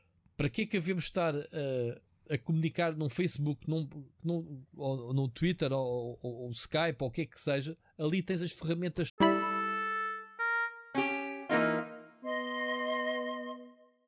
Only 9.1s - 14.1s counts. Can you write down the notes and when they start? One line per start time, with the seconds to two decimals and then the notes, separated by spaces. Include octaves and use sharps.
9.20 G3 E4 A4 B5
10.39 A#4
10.95 C#4 G4
11.49 E3 A#3 D#4 F4
12.23 B3 D#5 C6